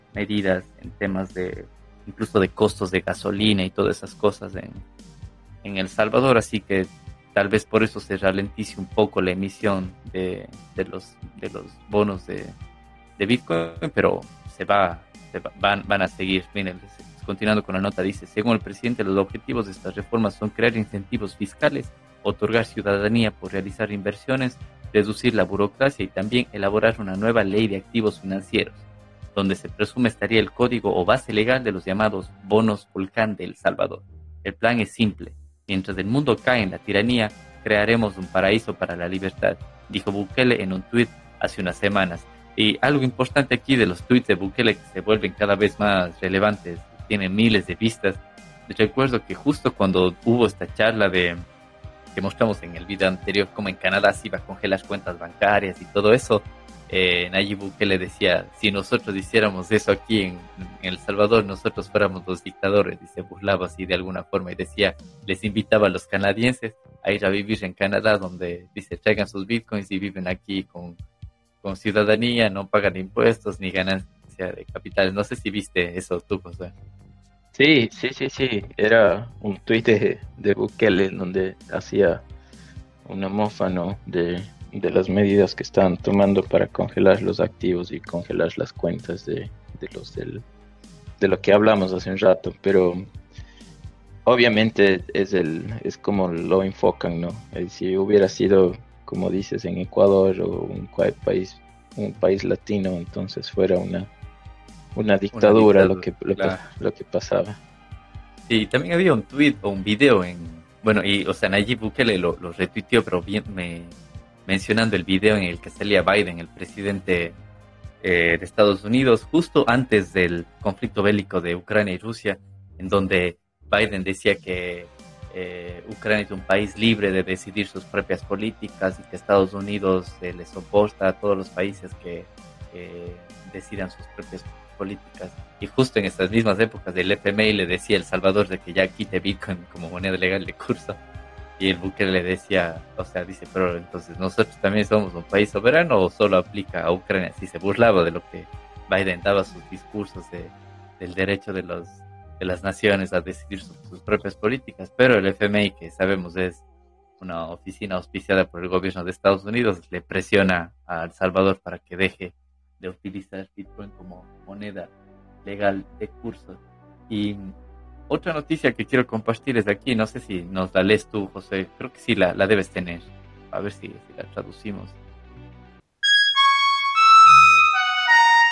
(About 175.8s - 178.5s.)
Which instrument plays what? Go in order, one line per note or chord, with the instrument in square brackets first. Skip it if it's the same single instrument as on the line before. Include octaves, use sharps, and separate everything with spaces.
[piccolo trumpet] G#6
C#6
E6
D#6
F#5
A#5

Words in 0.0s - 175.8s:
medidas en temas de incluso de costos de gasolina y todas esas cosas en, en El Salvador. Así que tal vez por eso se ralentice un poco la emisión de, los, de los bonos de, Bitcoin, pero se va, van, van a seguir. Miren, continuando con la nota, dice, según el presidente, los objetivos de estas reformas son crear incentivos fiscales, otorgar ciudadanía por realizar inversiones, reducir la burocracia y también elaborar una nueva ley de activos financieros, donde se presume estaría el código o base legal de los llamados bonos volcán de El Salvador. El plan es simple, Mientras el mundo cae en la tiranía, crearemos un paraíso para la libertad, dijo Bukele en un tuit hace unas semanas. Y algo importante aquí de los tuits de Bukele que se vuelven cada vez más relevantes, tienen miles de vistas. Recuerdo que justo cuando hubo esta charla de que mostramos en el video anterior, como en Canadá se iba a congelar cuentas bancarias y todo eso, eh, Nayib Bukele decía, si nosotros hiciéramos eso aquí en, El Salvador, nosotros fuéramos los dictadores, y se burlaba así de alguna forma, y decía, les invitaba a los canadienses a ir a vivir en Canadá, donde dice, traigan sus bitcoins y viven aquí con, con ciudadanía, no pagan impuestos ni ganancia de capitales. No sé si viste eso tú, José. Sí, sí, sí, sí, era un tuit de, de Bukele donde hacía una mofa. De de las medidas que están tomando para congelar los activos y congelar las cuentas de, los del, de lo que hablamos hace un rato, pero obviamente es el es como lo enfocan, ¿no? Eh, si hubiera sido como dices en Ecuador o un país un país latino, entonces fuera una una dictadura, lo que lo, que pasaba. Y también había un tweet o un video en bueno, y o sea, Nayib Bukele lo, lo retuiteó, pero bien me mencionando el video en el que salía Biden, el presidente eh, de Estados Unidos, justo antes del conflicto bélico de Ucrania y Rusia, en donde Biden decía que eh, Ucrania es un país libre de decidir sus propias políticas y que Estados Unidos eh, le soporta a todos los países que decidan sus propias políticas. Y justo en estas mismas épocas del FMI le decía El Salvador de que ya quite Bitcoin como moneda legal de curso. Y el Bukele le decía, o sea, dice, pero entonces nosotros también somos un país soberano o solo aplica a Ucrania. Así se burlaba de lo que Biden daba sus discursos de, del derecho de, los, de las naciones a decidir sus propias políticas. Pero el FMI, que sabemos es una oficina auspiciada por el gobierno de Estados Unidos, le presiona a El Salvador para que deje de utilizar Bitcoin como moneda legal de curso. Y otra noticia que quiero compartir es aquí, no sé si nos la lees tú, José, creo que sí la, la debes tener, a ver si, la traducimos.